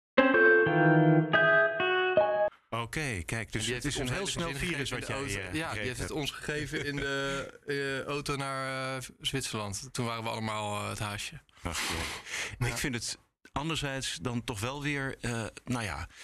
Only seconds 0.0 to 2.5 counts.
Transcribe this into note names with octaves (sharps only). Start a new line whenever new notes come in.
C4 C#4 C5
F4 A4 C#6 G6
D#3 E3 F4 G5
G#4 E5 G6
F#4
D#5 G#5